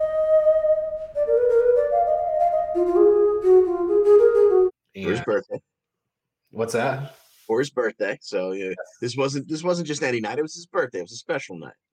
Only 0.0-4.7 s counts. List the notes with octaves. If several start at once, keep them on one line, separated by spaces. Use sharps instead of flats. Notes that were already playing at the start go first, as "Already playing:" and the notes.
Already playing: D#5
D5
A#4
B4
A#4
B4
D5
F5
D#5
F5
D#5
F5
D#5
F4
F4
G#4
F#4
F4
G#4
G#4
A#4
G#4
F#4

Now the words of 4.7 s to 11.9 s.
For his birthday. What's that? For his birthday. So yeah, this wasn't this wasn't just any night. It was his birthday. It was a special night.